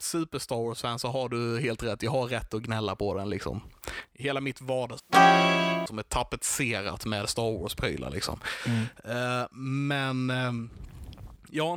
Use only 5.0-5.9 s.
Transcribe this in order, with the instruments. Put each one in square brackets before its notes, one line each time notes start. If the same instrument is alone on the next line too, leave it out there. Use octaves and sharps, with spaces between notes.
[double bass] F3 [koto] C#4 G4 [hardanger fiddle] E4 C#5 [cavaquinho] F#4 D#5 G5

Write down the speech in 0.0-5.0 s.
super Star Wars-fan så har du helt rätt. Jag har rätt att gnälla på den liksom. Hela mitt vardag